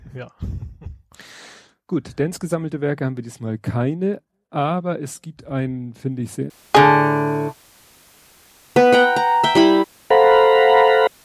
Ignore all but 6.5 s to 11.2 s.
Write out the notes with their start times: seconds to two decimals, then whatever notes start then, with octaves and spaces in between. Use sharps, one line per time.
6.75 A2 D3 G#4
8.76 B3 B4
8.92 F#5 G5 A#5
9.16 A#5
9.43 E5 G5
9.55 G3 E4 B5
10.10 A4 C5 F5 F#5 A#5 B5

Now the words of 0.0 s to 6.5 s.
Ja. Gut, Dance gesammelte Werke haben wir diesmal keine, aber es gibt einen, finde ich, sehr